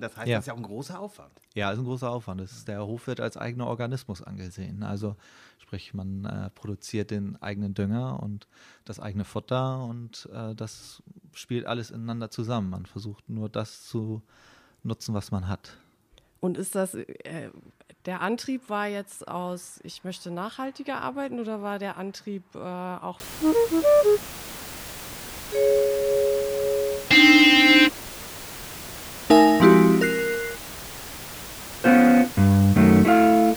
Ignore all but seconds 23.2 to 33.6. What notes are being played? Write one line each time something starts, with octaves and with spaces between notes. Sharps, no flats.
D#4
A#4
E4
D5
G#4
G#4 C#5
C4 D4 D#4
A3 D#4 A#4 E5 G#5 A#6
F3 G#3 C4 E4 F#4 G4
A#4 F#6 C7
B3 C#4 F4 C5
G2
F#2 D#3 A3 C#4
A3 E4 D#5 F5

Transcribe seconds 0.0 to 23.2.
Das heißt, Ja. das ist ja auch ein großer Aufwand. Ja, ist ein großer Aufwand. Das ist, der Hof wird als eigener Organismus angesehen. Also sprich, man äh, produziert den eigenen Dünger und das eigene Futter und äh, das spielt alles ineinander zusammen. Man versucht nur das zu nutzen, was man hat. Und ist das, äh, der Antrieb war jetzt aus, ich möchte nachhaltiger arbeiten oder war der Antrieb äh, auch